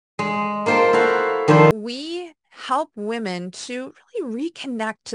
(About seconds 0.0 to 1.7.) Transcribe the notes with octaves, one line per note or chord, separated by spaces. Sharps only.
G#3
A#3 F4 C5 G5 A5
E4 F#4 A4 F5 F#5
D#3 F3 D4 E4 C5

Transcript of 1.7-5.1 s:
we help women to really reconnect to